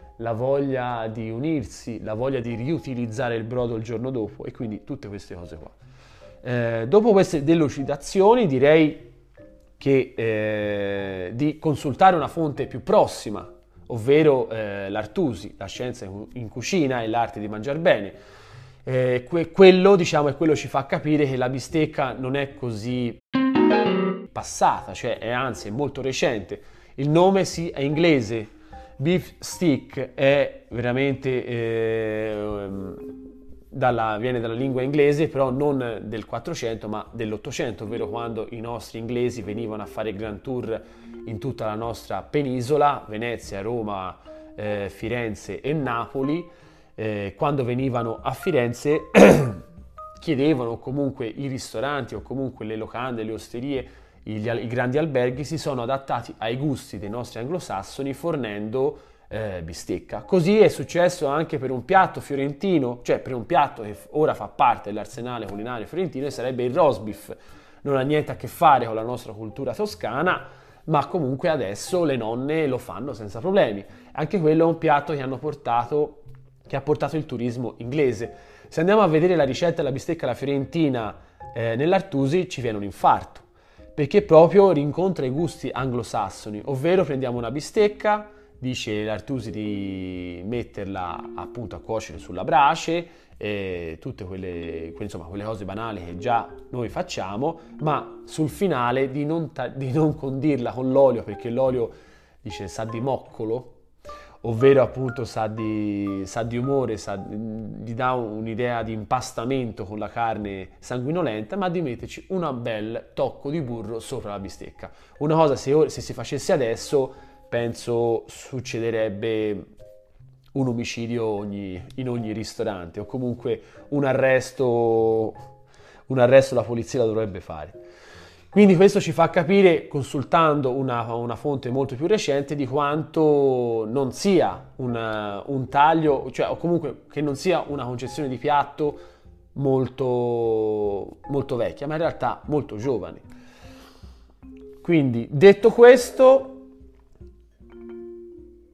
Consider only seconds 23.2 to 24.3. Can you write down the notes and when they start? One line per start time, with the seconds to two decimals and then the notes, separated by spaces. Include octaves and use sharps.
23.35 C4
23.55 A3 B3 D#4 F#4
23.70 G#4 A#4 C5 D#5 G#5
23.86 F#3 G4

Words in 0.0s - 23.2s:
la voglia di unirsi, la voglia di riutilizzare il brodo il giorno dopo e quindi tutte queste cose qua. Eh, dopo queste delucidazioni direi che, eh, di consultare una fonte più prossima, ovvero eh, l'Artusi, la scienza in cucina e l'arte di mangiare bene. Eh, que- quello diciamo è quello ci fa capire che la bistecca non è così